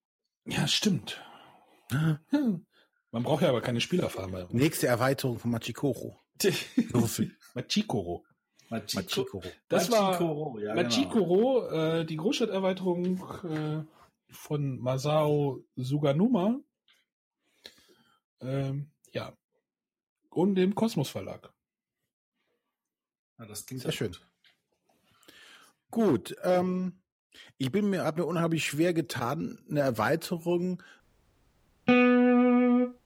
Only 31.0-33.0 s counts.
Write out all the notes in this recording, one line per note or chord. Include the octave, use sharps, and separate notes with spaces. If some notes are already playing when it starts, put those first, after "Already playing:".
B3